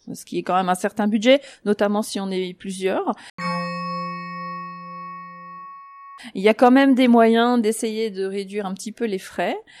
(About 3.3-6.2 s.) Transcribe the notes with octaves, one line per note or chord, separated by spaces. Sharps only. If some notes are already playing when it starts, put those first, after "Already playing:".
F3 C#6 A#6 C#7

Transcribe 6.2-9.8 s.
Il y a quand même des moyens d'essayer de réduire un petit peu les frais.